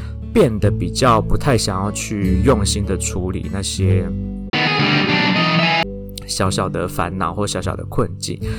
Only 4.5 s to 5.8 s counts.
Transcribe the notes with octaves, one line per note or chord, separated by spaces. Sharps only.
D#3 B3
G#4
D2 G3
B1 D4
E3 D#5
E5 G#5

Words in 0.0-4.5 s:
变得比较不太想要去用心的处理那些。